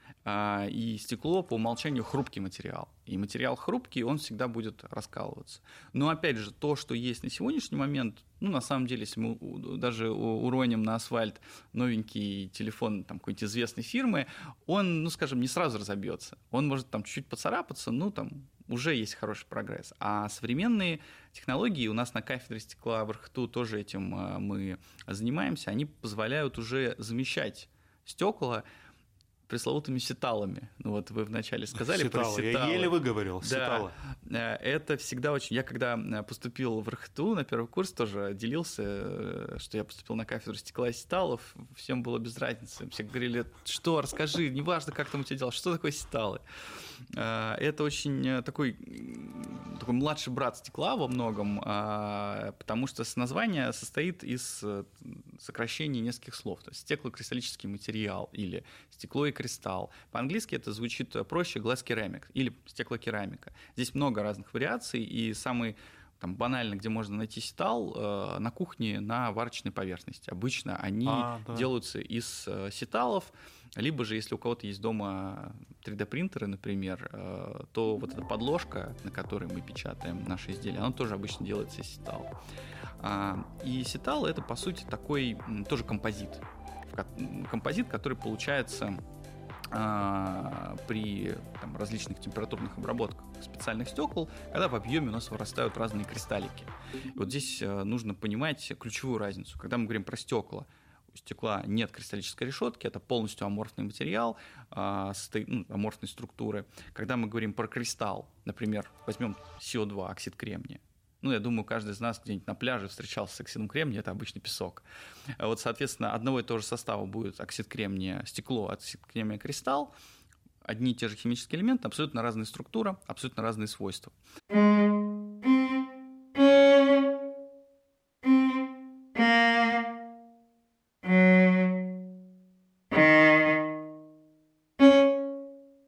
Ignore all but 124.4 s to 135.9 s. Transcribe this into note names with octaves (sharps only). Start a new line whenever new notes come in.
G#3
C4
C#4
C4
A#3
F#3
D#3
C#4